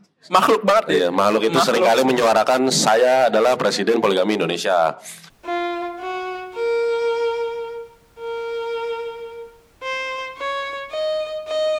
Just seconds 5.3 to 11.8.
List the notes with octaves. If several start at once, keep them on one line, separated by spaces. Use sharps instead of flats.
F4
F#4
A#4
A#4
C5
C#5
D#5
D#5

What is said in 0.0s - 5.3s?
Makhluk banget ya. iya, makhluk itu Makhluk. sering kali menyuarakan saya adalah presiden poligami Indonesia.